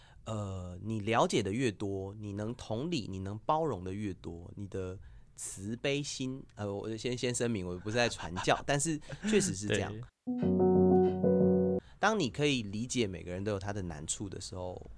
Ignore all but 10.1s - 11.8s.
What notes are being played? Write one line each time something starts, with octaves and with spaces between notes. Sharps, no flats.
B3
F#2
F#3
F#2
F#3 F#4
F#3
F#2 B4
F#2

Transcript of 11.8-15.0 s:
当你可以理解每个人都有他的难处的时候，